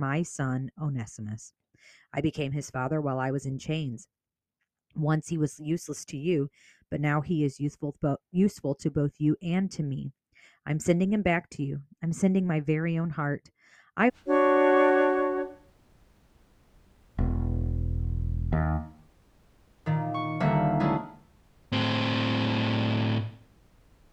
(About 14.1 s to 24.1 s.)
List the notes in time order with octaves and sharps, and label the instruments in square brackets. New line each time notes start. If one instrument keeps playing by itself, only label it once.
[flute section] D4 F#4 C#5
[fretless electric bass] E1
D#2
[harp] A#2 D#3
C#6
D#1 D3 G3 A#3 E5 F#5
F#3 G#3 D4 E4 G#4
[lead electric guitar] A2 C4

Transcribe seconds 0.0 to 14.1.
my son Onesimus. I became his father while I was in chains. Once he was useless to you, but now he is useful, useful to both you and to me. I'm sending him back to you. I'm sending my very own heart. I